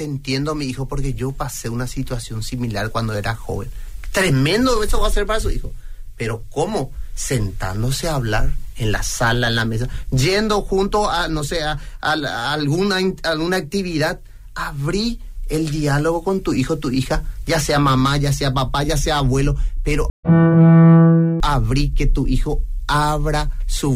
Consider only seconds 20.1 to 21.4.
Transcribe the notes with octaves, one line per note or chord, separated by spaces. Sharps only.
E3
E3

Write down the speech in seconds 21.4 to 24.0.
abrí que tu hijo abra su